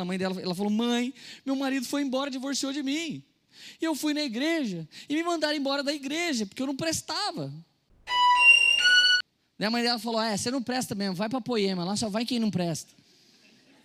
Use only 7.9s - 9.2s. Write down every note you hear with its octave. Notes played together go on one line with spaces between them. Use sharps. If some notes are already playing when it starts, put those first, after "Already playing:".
B5
F7
F#6